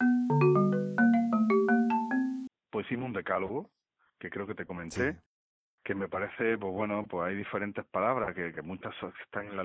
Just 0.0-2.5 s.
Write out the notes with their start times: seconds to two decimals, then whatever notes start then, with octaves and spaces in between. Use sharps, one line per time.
0.01 B3
0.30 D3
0.41 F#4
0.56 G3
0.72 B4
0.98 A#3
1.14 F5
1.33 A3
1.50 G4
1.69 A#3
1.90 A5
2.11 C4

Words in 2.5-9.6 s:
pues hicimos un decálogo, que creo que te comenté, que me parece, pues bueno, pues hay diferentes palabras que, que muchas están en la,